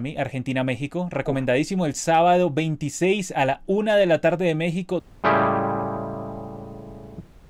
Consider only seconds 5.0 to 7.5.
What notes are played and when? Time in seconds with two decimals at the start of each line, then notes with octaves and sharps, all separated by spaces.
5.24 A2 C#3 G3 G#3 E4 G4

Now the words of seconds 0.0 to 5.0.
mí, Argentina-México. Recomendadísimo el sábado 26 a la 1 de la tarde de México,